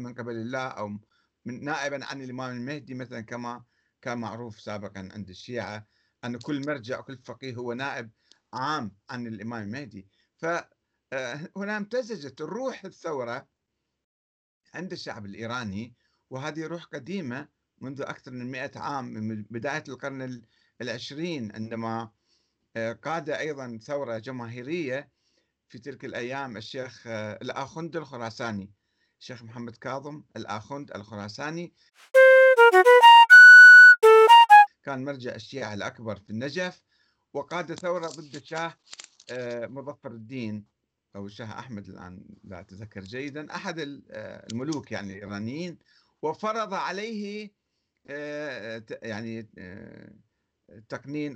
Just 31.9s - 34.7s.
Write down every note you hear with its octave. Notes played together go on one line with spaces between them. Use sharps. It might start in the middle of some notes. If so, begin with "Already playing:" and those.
C5
A#4
F#4
B4
A#5
F#6
A4
A#5
G#5